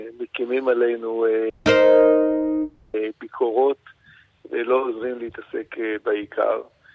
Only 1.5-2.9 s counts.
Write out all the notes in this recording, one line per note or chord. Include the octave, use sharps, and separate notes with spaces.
D#4 A#4 C5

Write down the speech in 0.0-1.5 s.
מקימים עלינו